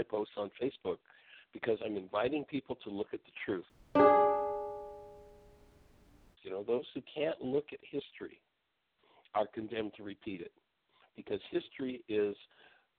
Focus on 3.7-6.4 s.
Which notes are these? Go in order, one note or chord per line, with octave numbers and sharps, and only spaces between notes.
D4 G#4